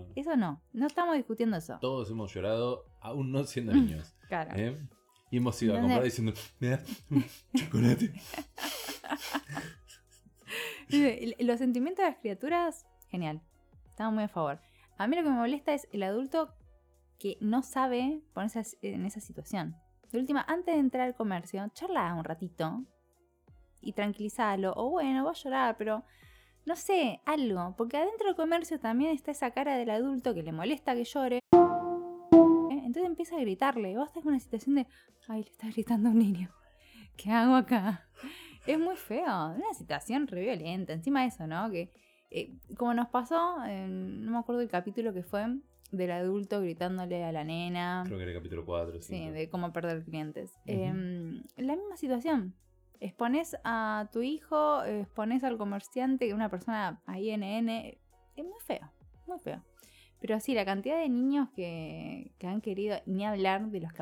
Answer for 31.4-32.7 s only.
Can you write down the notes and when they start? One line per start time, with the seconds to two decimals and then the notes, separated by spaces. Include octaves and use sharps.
31.53 F4
32.32 E4